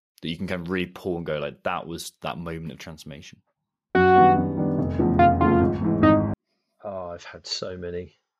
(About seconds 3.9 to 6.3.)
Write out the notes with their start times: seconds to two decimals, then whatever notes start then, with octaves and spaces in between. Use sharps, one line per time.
3.95 F#2 F#4
4.16 D#3 G3 B3 D4
4.37 F#2
4.57 D#3 G3 B3 D4
4.78 F1
4.99 E2 C#3 F3 A3
5.19 F1 F4
5.40 E2 C#3 F3 A3 F4
5.61 G#1
5.82 G#2 E3
6.02 G#1 D#4